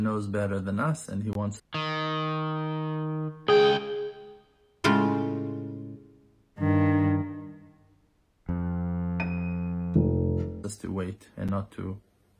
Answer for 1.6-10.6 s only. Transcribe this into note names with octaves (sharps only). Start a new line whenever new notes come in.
D#3
C#2 G#4 G5
A2 C#3 G#3 F4
G2 D#3 D4
F2
D#7
F1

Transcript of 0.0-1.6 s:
knows better than us and he wants